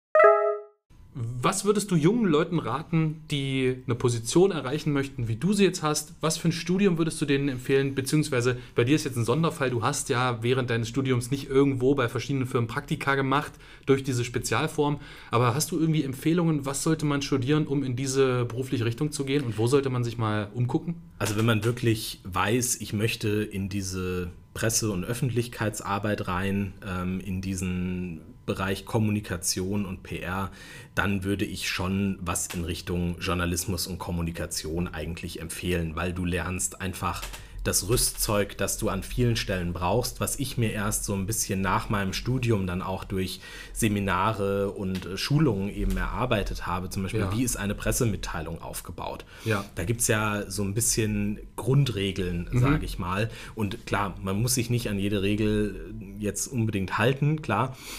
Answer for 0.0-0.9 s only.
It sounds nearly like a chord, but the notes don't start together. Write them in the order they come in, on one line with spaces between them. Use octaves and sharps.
D#5 E5 G#4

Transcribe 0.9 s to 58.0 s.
was würdest du jungen Leuten raten, die eine Position erreichen möchten, wie du sie jetzt hast? Was für ein Studium würdest du denen empfehlen? Beziehungsweise bei dir ist jetzt ein Sonderfall, du hast ja während deines Studiums nicht irgendwo bei verschiedenen Firmen Praktika gemacht durch diese Spezialform. Aber hast du irgendwie Empfehlungen, was sollte man studieren, um in diese berufliche Richtung zu gehen? Und wo sollte man sich mal umgucken? Also wenn man wirklich weiß, ich möchte in diese Presse- und Öffentlichkeitsarbeit rein, ähm, in diesen Bereich Kommunikation und PR, dann würde ich schon was in Richtung Journalismus und Kommunikation eigentlich empfehlen, weil du lernst einfach das Rüstzeug, das du an vielen Stellen brauchst, was ich mir erst so ein bisschen nach meinem Studium dann auch durch Seminare und äh, Schulungen eben erarbeitet habe. Zum Beispiel, Ja. wie ist eine Pressemitteilung aufgebaut? Ja. Da gibt es ja so ein bisschen Grundregeln, sage ich mal. Und klar, man muss sich nicht an jede Regel jetzt unbedingt halten, klar.